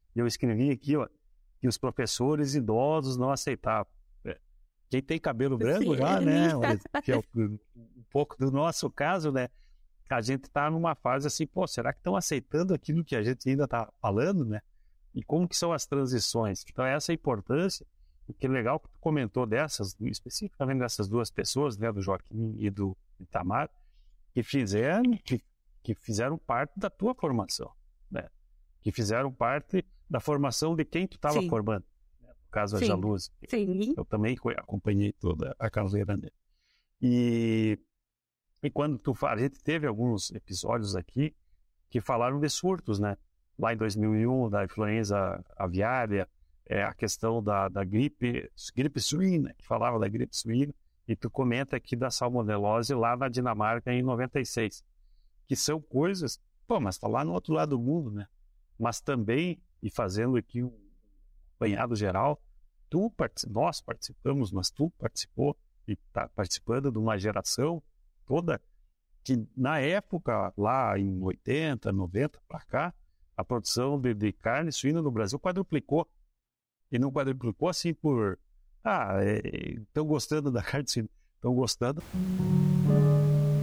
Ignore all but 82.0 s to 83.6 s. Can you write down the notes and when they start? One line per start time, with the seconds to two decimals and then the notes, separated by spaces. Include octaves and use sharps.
82.13 D#2 F#3
82.39 G#2 D3 F#3
82.86 D3 G#3 G#4 D5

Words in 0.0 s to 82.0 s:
eu escrevi aqui, ó, que os professores idosos não aceitavam. É, quem tem cabelo branco Sim, já, né? Que é um pouco do nosso caso, né? A gente está numa fase assim, pô, será que estão aceitando aquilo que a gente ainda está falando, né? E como que são as transições? Então, essa é a importância. Que legal que tu comentou dessas, especificamente dessas duas pessoas, né, do Joaquim e do Itamar, que fizeram, que, que fizeram parte da tua formação, né? Que fizeram parte da formação de quem tu estava formando. Né? No caso, a Jaluz. Sim. Eu também acompanhei toda a carreira dele. E, e quando tu a gente teve alguns episódios aqui que falaram de surtos, né? Lá em 2001, da influenza aviária, é, a questão da, da gripe, gripe suína, que falava da gripe suína, e tu comenta aqui da salmonelose lá na Dinamarca em 96, que são coisas, pô, mas tá lá no outro lado do mundo, né? Mas também e fazendo aqui um apanhado geral, tu nós participamos, mas tu participou e está participando de uma geração toda que na época, lá em 80, 90 para cá, a produção de, de, carne suína no Brasil quadruplicou. E não quadruplicou assim por. Ah, estão é, gostando da suína. Estão gostando,